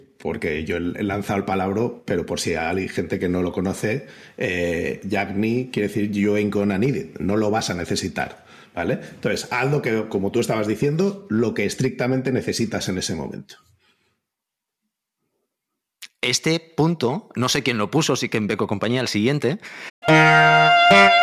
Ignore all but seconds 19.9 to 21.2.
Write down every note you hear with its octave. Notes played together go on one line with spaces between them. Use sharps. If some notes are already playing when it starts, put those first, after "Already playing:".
D#3 F5
G3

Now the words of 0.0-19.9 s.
porque yo he lanzado el palabra, pero por si hay gente que no lo conoce, eh, Jack quiere decir you ain't gonna need it, no lo vas a necesitar. ¿Vale? Entonces, haz lo que, como tú estabas diciendo, lo que estrictamente necesitas en ese momento. este punto, no sé quién lo puso, sí que en Beco Compañía el siguiente,